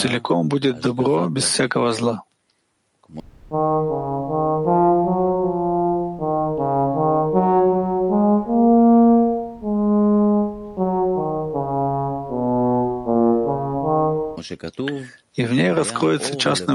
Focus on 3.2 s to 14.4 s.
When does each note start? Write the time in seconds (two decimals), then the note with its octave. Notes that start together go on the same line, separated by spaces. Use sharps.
3.52 D#3
3.90 C#3
4.29 D#3
4.66 F3
5.05 F#3
5.42 F3
6.20 D#3
6.58 C#3
6.95 D#3
7.34 F#3
7.72 F#3
8.10 G#3
8.48 A#3
9.64 G#3
10.77 F#3
11.16 D#3
11.54 C#3
12.31 B2
13.06 A#2
13.46 C#3
13.83 D#3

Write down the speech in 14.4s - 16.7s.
И в ней раскроется частное